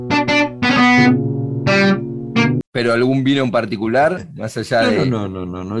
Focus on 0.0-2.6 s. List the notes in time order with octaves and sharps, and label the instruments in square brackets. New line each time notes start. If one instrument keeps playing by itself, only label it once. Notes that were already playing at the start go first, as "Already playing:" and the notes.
Already playing: [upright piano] B2
[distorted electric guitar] D4
D4
B3
C#4
B3
[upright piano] A#2 C#3
[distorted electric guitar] G3
[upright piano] B2 D3 [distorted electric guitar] A#3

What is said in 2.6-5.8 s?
¿Pero algún vino en particular? Más allá no, de. No, no, no, no.